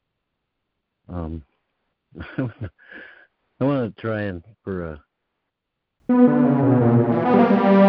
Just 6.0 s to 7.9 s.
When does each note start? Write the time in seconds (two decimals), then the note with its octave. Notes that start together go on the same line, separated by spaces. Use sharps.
6.09 B3
6.27 D3
6.44 C#3
6.63 B2
6.81 A#2
6.99 A#2
7.11 E3
7.25 B3
7.34 G3
7.39 A#3
7.52 G3